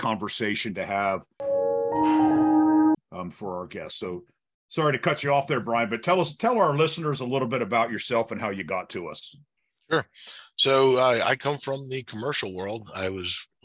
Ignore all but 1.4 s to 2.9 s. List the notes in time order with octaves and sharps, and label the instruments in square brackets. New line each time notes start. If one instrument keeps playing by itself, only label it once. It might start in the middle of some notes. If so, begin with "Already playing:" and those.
Already playing: [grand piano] C#5 G#5
[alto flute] A#4
[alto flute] D#4 [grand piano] A#5
[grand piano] G5
G#5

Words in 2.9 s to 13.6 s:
um, for our guests. So sorry to cut you off there, Brian, but tell us tell our listeners a little bit about yourself and how you got to us. Sure. So uh, I come from the commercial world. I was